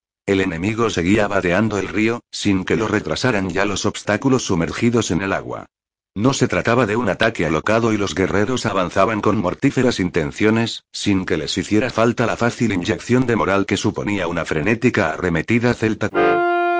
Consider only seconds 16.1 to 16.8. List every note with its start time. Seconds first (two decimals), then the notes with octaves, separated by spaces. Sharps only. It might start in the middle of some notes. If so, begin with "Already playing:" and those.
16.14 G2 D3 F3 F4